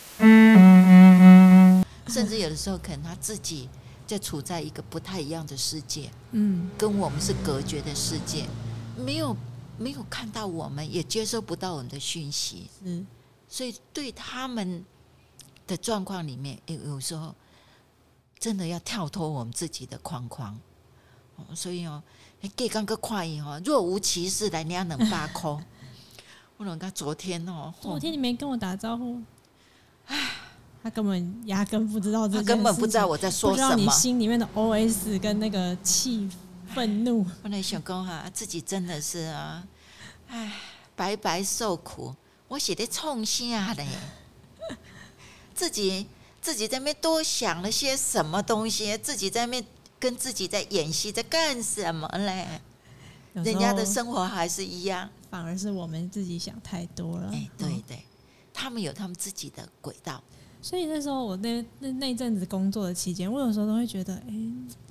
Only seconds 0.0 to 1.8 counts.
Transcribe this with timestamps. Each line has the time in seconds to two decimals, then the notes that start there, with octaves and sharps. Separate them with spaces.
0.21 A3
0.55 F#3
0.88 F#3
1.21 F#3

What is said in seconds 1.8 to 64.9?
甚至有的时候可能他自己在处在一个不太一样的世界，嗯，跟我们是隔绝的世界，没有没有看到我们，也接收不到我们的讯息，嗯，所以对他们的状况里面，有有时候真的要跳脱我们自己的框框，所以哦，给刚个快意哦，若无其事来两能八空，我讲他昨天哦，昨天你没跟我打招呼。唉，他根本压根不知道这，他根本不知道我在说什么。你心里面的 OS 跟那个气 愤怒。我来想讲哈，自己真的是啊，唉，白白受苦。我写的冲下嘞，自己自己在那边多想了些什么东西？自己在那边跟自己在演戏，在干什么嘞？人家的生活还是一样，反而是我们自己想太多了。哎，对对。他们有他们自己的轨道，所以那时候我那那那阵子工作的期间，我有时候都会觉得，哎、欸，